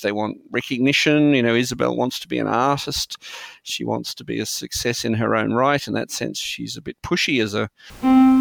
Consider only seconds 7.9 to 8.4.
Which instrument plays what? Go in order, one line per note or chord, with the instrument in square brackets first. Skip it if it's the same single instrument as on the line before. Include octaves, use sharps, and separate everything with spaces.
[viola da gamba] C4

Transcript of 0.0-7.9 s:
They want recognition. You know, Isabel wants to be an artist. She wants to be a success in her own right. In that sense, she's a bit pushy as a